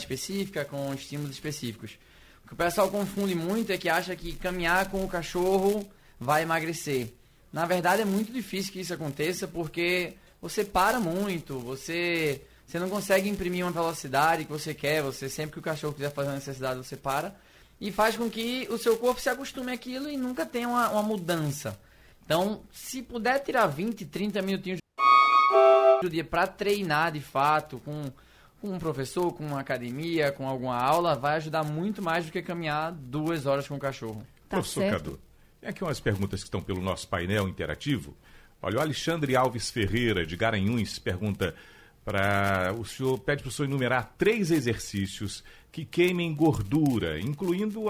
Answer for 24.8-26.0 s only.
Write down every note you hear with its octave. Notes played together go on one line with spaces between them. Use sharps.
C#6 D#6
G4 E5